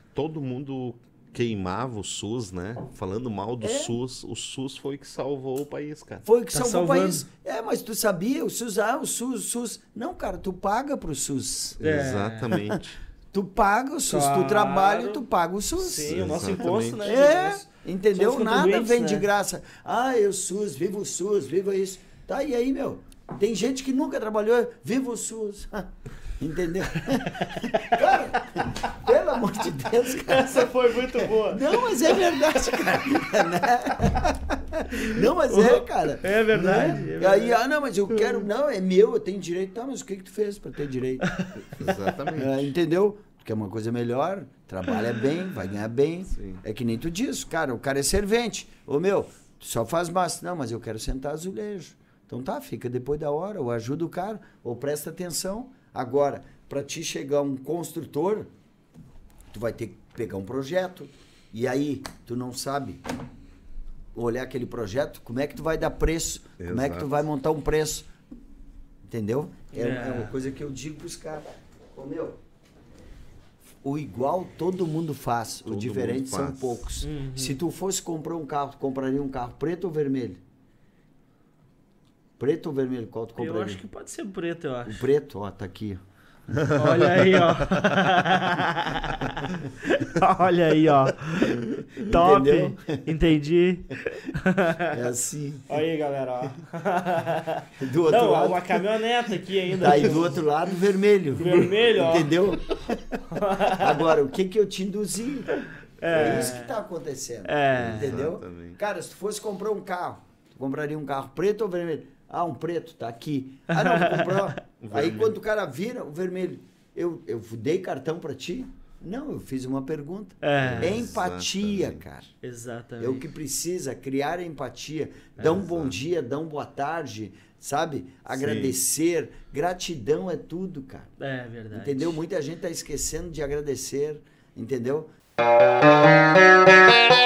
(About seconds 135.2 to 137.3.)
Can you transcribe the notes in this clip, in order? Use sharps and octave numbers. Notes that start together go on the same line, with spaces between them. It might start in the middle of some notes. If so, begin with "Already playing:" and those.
A#2
B2
D3
D#3
F#3
F#3
A#3
B3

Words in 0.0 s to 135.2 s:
Todo mundo queimava o SUS, né? Falando mal do É. SUS. O SUS foi que salvou o país, cara. Foi o que Tá salvou salvando. o país. É, mas tu sabia, o SUS, ah, o SUS, o SUS. Não, cara, tu paga pro SUS. É. Exatamente. Tu paga o SUS, Claro. tu trabalha, tu paga o SUS. Sim, o nosso Exatamente. imposto, né? É, entendeu? Nada vem de né? graça. Ah, eu SUS, viva o SUS, viva isso. Tá, e aí, meu? Tem gente que nunca trabalhou, viva o SUS. Entendeu? cara, pelo amor de Deus, cara. Essa foi muito boa. Não, mas é verdade, cara. Né? Não, mas é, cara. É verdade, Né? é E verdade. aí, ah, não, mas eu quero. Não, é meu, eu tenho direito. Tá, mas o que, que tu fez pra ter direito? Exatamente. É, entendeu? Tu quer uma coisa melhor, trabalha bem, vai ganhar bem. Sim. É que nem tu diz, cara, o cara é servente. Ô meu, tu só faz massa. Não, mas eu quero sentar azulejo. Então tá, fica depois da hora, ou ajuda o cara, ou presta atenção. Agora, pra ti chegar um construtor, tu vai ter que pegar um projeto. E aí, tu não sabe olhar aquele projeto, como é que tu vai dar preço? Como é que tu Exato. vai montar um preço? Entendeu? É, É. é uma coisa que eu digo pros caras. Ô meu, o igual todo mundo faz, Todo o diferente são faz. poucos. Uhum. Se tu fosse comprar um carro, tu compraria um carro preto ou vermelho? Preto ou vermelho? Qual tu Eu acho que pode ser preto, eu O acho. preto, ó, tá aqui. Olha aí, ó. Olha aí, ó. Top. Entendeu? Entendi. É assim. Olha aí, galera, ó. Do outro Não, lado. uma caminhoneta aqui ainda. Tá aí do outro lado, vermelho. Vermelho, ó. Entendeu? Agora, o que que eu te induzi? É, É. isso que tá acontecendo. É. Entendeu? Exatamente. Cara, se tu fosse comprar um carro, tu compraria um carro preto ou vermelho? Ah, um preto, tá aqui. Ah, não, vou comprar. Aí quando o cara vira, o vermelho. Eu, eu dei cartão pra ti? Não, eu fiz uma pergunta. É. Empatia, Exatamente. cara. Exatamente. É o que precisa, criar empatia. Dar um bom dia, dar um boa tarde, sabe? Agradecer. Gratidão é tudo, cara. É verdade. Entendeu? Muita gente tá esquecendo de agradecer, entendeu?